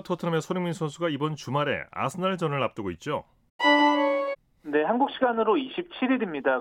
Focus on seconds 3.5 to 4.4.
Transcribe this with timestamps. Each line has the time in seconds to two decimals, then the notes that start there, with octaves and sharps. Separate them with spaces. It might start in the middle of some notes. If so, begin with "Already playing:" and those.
3.61 D4 B5
3.96 C#5